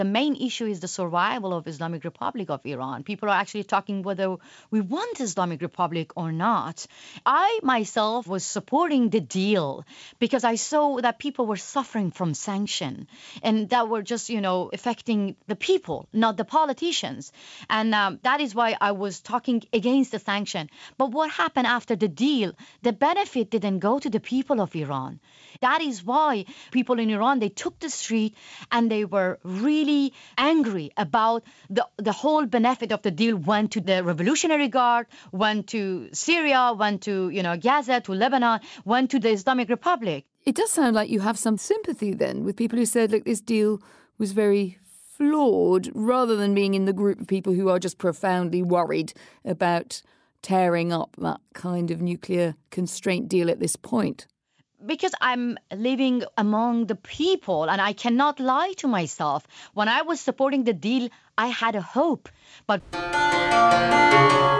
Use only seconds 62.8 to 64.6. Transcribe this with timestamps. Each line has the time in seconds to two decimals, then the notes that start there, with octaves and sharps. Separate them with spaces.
62.93 F3
63.13 D4
63.32 F3
63.51 A#3
63.71 F3
63.91 D4
64.11 C#3
64.30 F#3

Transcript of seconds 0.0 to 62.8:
main issue is the survival of Islamic Republic of Iran. People are actually talking whether we want Islamic Republic or not. I myself was supporting the deal because I saw that people were suffering from sanction and that were just, you know, affecting the people, not the politicians. And um, that is why I was talking against the sanction. But what happened after the deal? The benefit didn't go to the people of Iran. That is why people in Iran, they they took the street and they were really angry about the, the whole benefit of the deal went to the Revolutionary Guard, went to Syria, went to, you know, Gaza, to Lebanon, went to the Islamic Republic. It does sound like you have some sympathy then with people who said, look, this deal was very flawed rather than being in the group of people who are just profoundly worried about tearing up that kind of nuclear constraint deal at this point because I'm living among the people and I cannot lie to myself. When I was supporting the deal, I had a hope. But